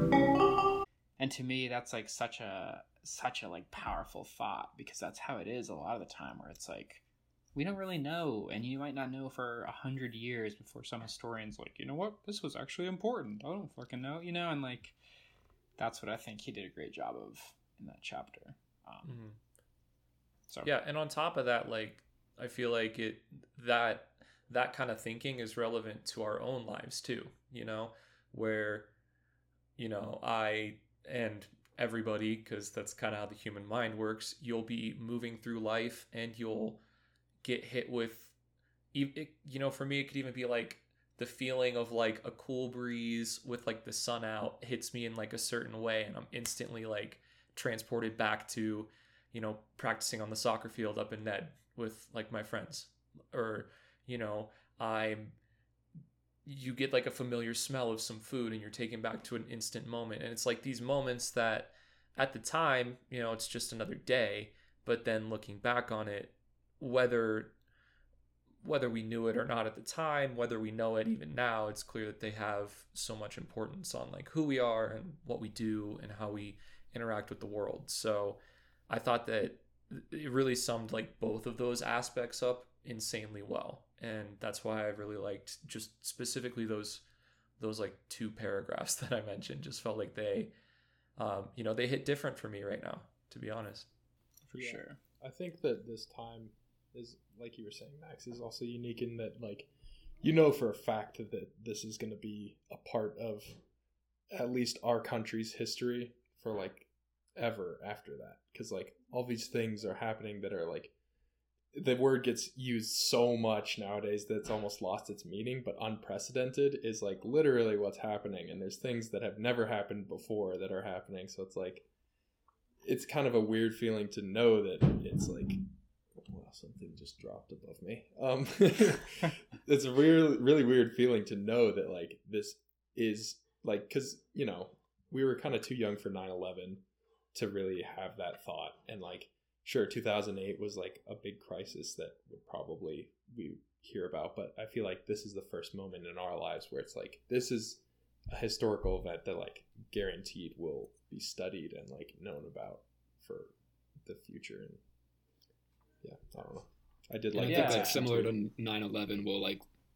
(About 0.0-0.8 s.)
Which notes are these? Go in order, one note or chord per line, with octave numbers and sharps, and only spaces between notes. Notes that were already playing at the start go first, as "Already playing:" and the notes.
Already playing: C#2 C3 E3 G3
C#4
F#4
G4
G4